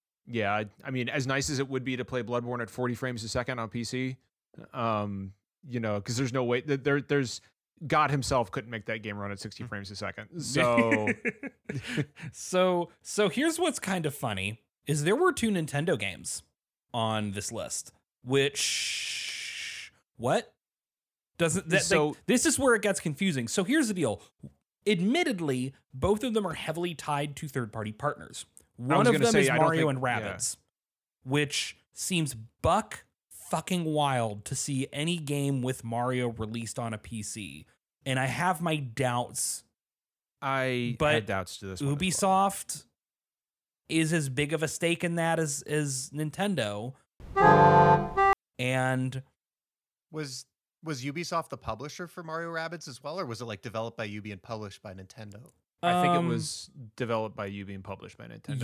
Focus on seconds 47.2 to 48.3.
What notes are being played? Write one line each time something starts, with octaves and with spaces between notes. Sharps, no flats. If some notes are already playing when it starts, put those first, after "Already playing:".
G4
G2 D3 F3 G#4
G4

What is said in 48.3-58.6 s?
and Was was Ubisoft the publisher for Mario Rabbids as well, or was it like developed by Ubi and published by Nintendo? I think um, it was developed by Ubi and published by Nintendo.